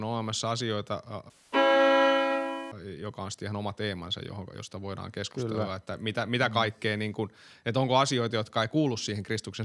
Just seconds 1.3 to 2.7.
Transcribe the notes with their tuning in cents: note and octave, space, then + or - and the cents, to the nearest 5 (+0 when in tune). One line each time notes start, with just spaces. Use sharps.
C#4 -30 E4 +0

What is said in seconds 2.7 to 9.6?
joka on sitten ihan oma teemansa, johon, josta voidaan keskustella, Kyllä. että mitä, mitä mm. kaikkea, niin kuin, että onko asioita, jotka ei kuulu siihen Kristuksen